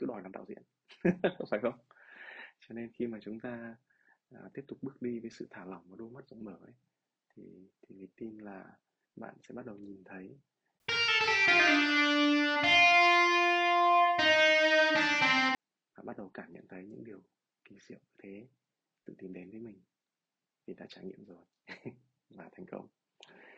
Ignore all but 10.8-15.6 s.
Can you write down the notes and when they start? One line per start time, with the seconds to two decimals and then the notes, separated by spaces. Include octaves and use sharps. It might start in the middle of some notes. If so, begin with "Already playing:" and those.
10.89 A#4
11.08 A4
11.21 A4
11.28 G4
11.48 F4
11.60 D#4
11.67 D4
12.64 F4
14.19 D#4
14.96 D4
15.22 C4